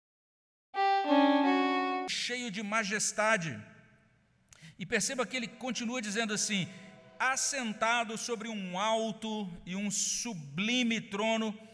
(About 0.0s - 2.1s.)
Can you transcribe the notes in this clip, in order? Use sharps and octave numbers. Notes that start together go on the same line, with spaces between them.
G4
C#4 D4
F#4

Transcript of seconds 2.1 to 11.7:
cheio de majestade. E perceba que ele continua dizendo assim: assentado sobre um alto e um sublime trono,